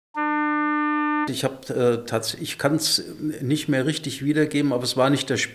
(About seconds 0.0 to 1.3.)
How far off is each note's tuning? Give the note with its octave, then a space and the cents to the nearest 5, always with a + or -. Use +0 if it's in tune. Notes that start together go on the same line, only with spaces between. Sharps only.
D4 +35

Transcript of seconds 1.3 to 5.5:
Ich, äh, ich kann es nicht mehr richtig wiedergeben, aber es war nicht der,